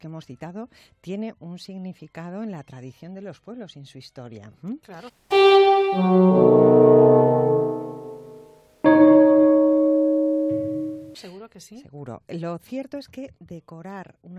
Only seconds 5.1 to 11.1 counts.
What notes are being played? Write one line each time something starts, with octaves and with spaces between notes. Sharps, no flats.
G4
F#3
C3 D#3 B3 A4
D#4 C#5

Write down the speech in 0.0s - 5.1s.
que hemos citado tiene un significado en la tradición de los pueblos y en su historia. ¿m? Claro,